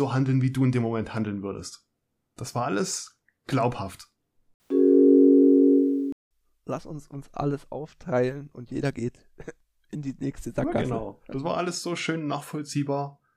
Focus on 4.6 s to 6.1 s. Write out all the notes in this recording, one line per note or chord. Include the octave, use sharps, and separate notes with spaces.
C#4 F#4 G#4 A#4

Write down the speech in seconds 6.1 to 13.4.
Lass uns uns alles aufteilen und jeder geht in die nächste Ja, Sackgasse. genau. Das war alles so schön nachvollziehbar.